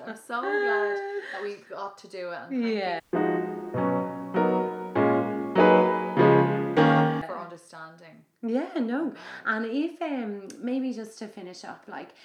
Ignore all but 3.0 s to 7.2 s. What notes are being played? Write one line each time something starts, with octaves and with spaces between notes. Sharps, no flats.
F3 G#3 D#4 F#4
B2 F#3 C#4
F#3 B3 D#4 A#4
A#2 G#3 C#4
F#3 A#3 D#4 G#4 B4
C#3 F3 G#3
D#3 A#3 C#4